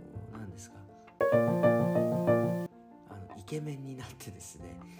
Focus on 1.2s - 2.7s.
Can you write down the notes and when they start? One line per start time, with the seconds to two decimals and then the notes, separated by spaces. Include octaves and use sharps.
1.21 C#5
1.32 A#2 D5
1.47 F3
1.63 A#2 D5
1.79 F3
1.95 A#2 D#5
2.12 F3
2.27 A#2 D5
2.43 F3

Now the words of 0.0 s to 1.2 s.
何ですか